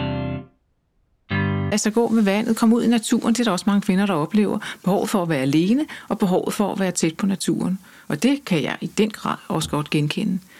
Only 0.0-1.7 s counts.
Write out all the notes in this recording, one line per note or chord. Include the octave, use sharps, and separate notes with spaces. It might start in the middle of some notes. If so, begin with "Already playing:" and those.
Already playing: E2 C3 G3 D4 F4
G2 D3 G3 B3